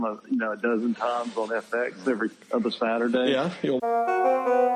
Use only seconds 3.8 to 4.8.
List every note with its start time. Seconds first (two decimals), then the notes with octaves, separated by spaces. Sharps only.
3.82 A#3
4.07 F#4
4.24 C4
4.46 B3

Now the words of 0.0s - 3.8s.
like, you know, a dozen times on FX every other Saturday. Yeah, you'll